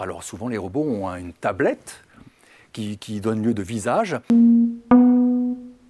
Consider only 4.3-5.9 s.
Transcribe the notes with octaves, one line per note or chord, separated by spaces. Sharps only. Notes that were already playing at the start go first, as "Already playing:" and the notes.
Already playing: A#3
B3